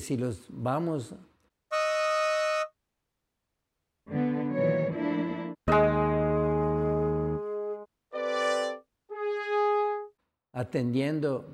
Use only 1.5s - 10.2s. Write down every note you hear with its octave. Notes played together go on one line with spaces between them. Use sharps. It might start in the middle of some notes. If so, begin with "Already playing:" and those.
D#5 C#6 D#6 E6 F#6
D3 B3
A#2 D#3 E3 F#3 C#5
F3 A3 A#3 D4 E4
D#2 G#3 G#4 D#5
C4 G4 A4 B4 D5
G#4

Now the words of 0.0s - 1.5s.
si los vamos